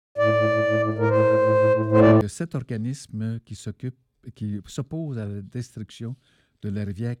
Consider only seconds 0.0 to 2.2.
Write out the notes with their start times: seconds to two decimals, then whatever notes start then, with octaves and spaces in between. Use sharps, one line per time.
0.18 A2 D5
0.34 A2
0.49 A2
0.64 A2
0.79 A2
0.94 A2 A#4
1.09 A2 C5
1.25 A2
1.39 A2
1.55 A2
1.70 A2
1.85 A2
1.92 C5
2.00 A#2 D5